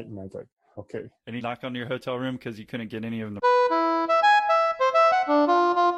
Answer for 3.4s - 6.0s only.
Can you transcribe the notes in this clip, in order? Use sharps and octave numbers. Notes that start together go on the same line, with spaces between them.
B4
E4
E5
G#5
E5
C5
E5
F#5
D4
F4
F4